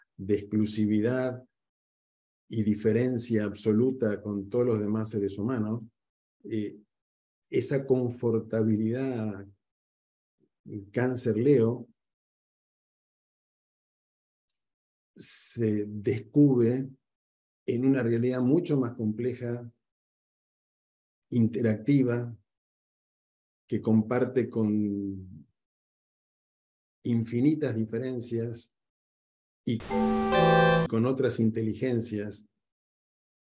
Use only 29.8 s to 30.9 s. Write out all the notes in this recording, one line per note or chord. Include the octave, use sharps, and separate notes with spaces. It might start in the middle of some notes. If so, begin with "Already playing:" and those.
A3 G4 B4
E3 F#4 C5 D5 G5 A6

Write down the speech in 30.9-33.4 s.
con otras inteligencias